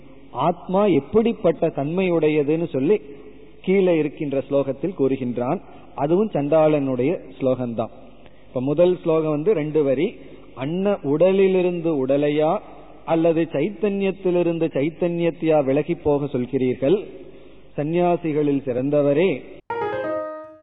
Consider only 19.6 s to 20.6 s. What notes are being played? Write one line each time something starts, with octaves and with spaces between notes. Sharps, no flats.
A#4
G#4
C5
D#4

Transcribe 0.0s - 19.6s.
ஆத்மா எப்படிப்பட்ட தன்மையுடையதுன்னு சொல்லி கீழே இருக்கின்ற ஸ்லோகத்தில் கூறுகின்றான். அதுவும் சண்டாளனுடைய ஸ்லோகம்தான். இப்ப முதல் ஸ்லோகம் வந்து ரெண்டு வரி அன்ன உடலிலிருந்து உடலையா அல்லது சைத்தன்யத்திலிருந்து சைத்தன்யத்தையா விலகி போக சொல்கிறீர்கள்? சந்நியாசிகளில் சிறந்தவரே